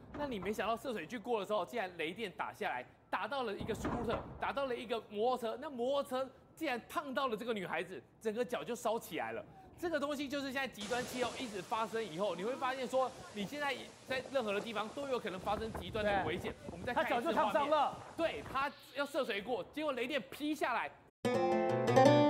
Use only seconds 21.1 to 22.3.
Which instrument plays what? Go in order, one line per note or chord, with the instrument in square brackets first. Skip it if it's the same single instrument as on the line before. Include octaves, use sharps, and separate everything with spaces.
[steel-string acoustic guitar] B3
F2 C4
A3
B2
B2 B3
C4
B2 D4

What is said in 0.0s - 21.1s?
那你没想到涉水去过的时候，竟然雷电打下来。打到了一个 scooter，打到了一个摩托车，那摩托车竟然烫到了这个女孩子，整个脚就烧起来了。这个东西就是现在极端气候一直发生以后，你会发现说，你现在在任何的地方都有可能发生极端的危险。我们再看一次画面。他脚就烫伤了。对，他要涉水过，结果雷电劈下来，